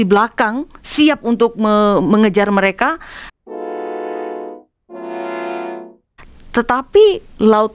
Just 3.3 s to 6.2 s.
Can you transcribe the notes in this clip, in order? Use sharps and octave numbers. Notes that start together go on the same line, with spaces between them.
G#3 B3 D#4 F4 F#4 A4
F#3 A3 B3 C#4 F4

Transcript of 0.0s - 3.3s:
belakang siap untuk me mengejar mereka,